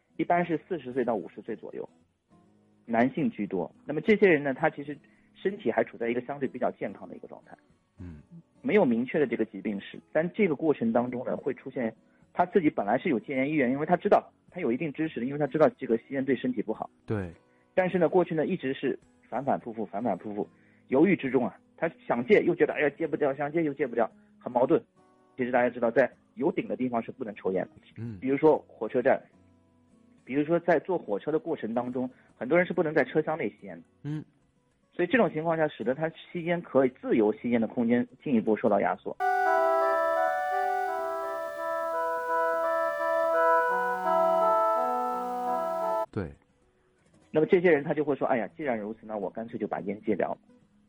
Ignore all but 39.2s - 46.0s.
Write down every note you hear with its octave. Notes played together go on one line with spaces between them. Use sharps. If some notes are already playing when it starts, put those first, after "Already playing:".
Already playing: G4 F#5
E4
D5
F#5
G4
E4
D5
E4
B4
E4
D5
E4
B4
F#3
E4
A4
B3
F#3
E4
A4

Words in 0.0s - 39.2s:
一般是四十岁到五十岁左右，男性居多。那么这些人呢，他其实身体还处在一个相对比较健康的一个状态。嗯没有明确的这个疾病史，但这个过程当中呢，会出现他自己本来是有戒烟意愿，因为他知道他有一定知识的，因为他知道这个吸烟对身体不好。对。但是呢，过去呢一直是反反复复，反反复复，犹豫之中啊，他想戒又觉得哎呀戒不掉，想戒又戒不掉，很矛盾。其实大家知道，在有顶的地方是不能抽烟的。嗯。比如说火车站，比如说在坐火车的过程当中，很多人是不能在车厢内吸烟的。嗯。所以这种情况下，使得他吸烟可以自由吸烟的空间进一步受到压缩。